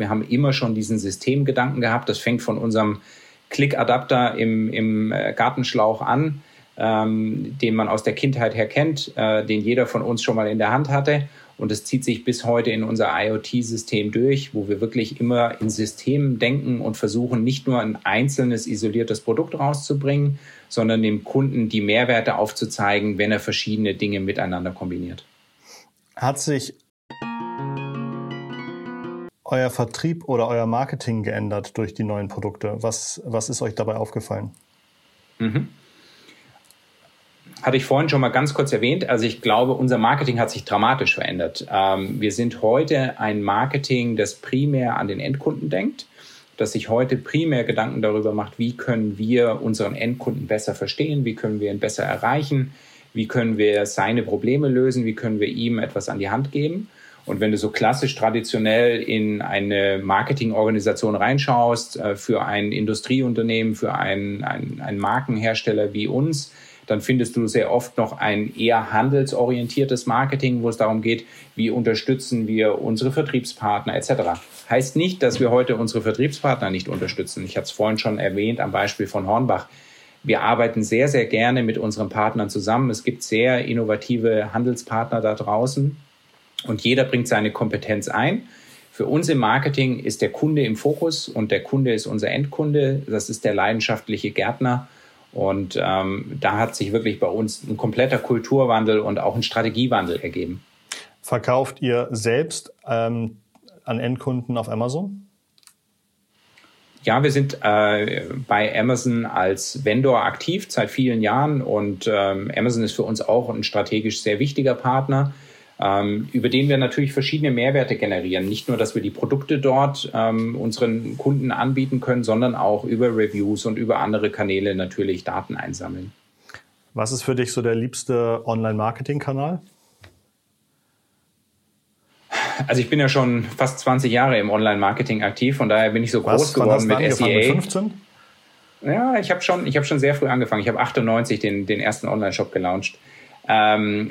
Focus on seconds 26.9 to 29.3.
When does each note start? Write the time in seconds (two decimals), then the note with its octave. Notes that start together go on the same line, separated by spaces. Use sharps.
27.10 A#5
27.22 A#3 G#5
27.40 F3
27.58 C#3
27.77 C#4 G#5
27.94 A#3
28.12 F3
28.31 F3 B5
28.50 B3 B5
28.59 C#6
28.68 F3
28.86 B3
29.04 F3